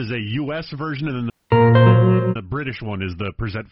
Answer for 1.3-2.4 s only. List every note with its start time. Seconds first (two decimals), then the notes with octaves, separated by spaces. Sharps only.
1.52 A#2 A#4
1.75 C5
1.86 F#3